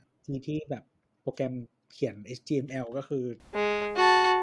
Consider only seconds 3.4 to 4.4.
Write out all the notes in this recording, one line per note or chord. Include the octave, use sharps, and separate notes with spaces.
G#3
F#4 A5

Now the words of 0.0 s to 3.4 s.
ทีที่แบบโปรแกรม เขียน HTML ก็คือ